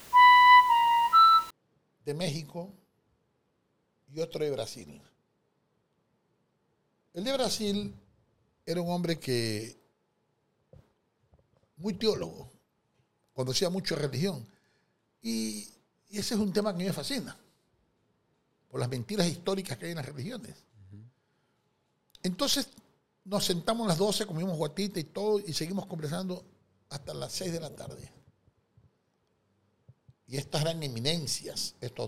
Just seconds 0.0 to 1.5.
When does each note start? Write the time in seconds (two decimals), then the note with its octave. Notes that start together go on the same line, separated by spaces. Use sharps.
0.13 B5
0.69 A#5
1.13 E6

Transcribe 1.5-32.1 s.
de México y otro de Brasil. El de Brasil era un hombre que, muy teólogo, conocía mucho religión. Y, ese es un tema que me fascina, por las mentiras históricas que hay en las religiones. Entonces nos sentamos a las 12, comimos guatita y todo, y seguimos conversando hasta las 6 de la tarde. Y estas eran eminencias, estos